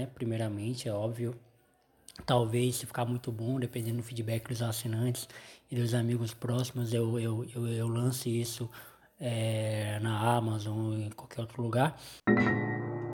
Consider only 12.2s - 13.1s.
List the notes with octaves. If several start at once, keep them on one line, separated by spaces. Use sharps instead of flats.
A#2 G#3 B3 A#6
B6
A#6